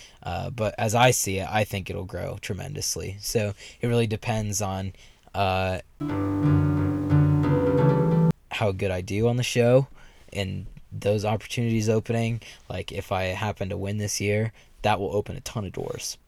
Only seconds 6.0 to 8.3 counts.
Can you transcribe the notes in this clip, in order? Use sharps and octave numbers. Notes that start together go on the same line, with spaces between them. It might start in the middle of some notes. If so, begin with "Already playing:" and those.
Already playing: D3 E4
G1 D4
F#2 D3
G1
F#2 D3
C#2 B3
G3
C#3 E3 A3
G3
G3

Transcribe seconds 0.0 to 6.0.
Uh, but as I see it, I think it'll grow tremendously. So it really depends on uh,